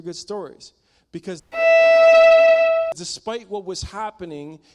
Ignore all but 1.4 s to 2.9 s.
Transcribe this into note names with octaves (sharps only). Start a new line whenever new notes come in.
E5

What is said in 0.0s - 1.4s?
good stories. Because